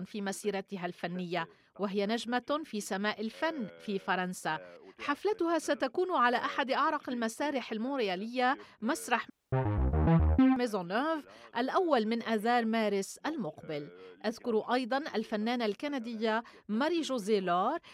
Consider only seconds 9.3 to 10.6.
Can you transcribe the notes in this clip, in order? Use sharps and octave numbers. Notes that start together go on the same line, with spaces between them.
C3
G#2
C2
D#2
E3
D#2
C4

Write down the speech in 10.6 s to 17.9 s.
ميزونوف الأول من آذار مارس المقبل. أذكر أيضا الفنانة الكندية ماري جوزي لور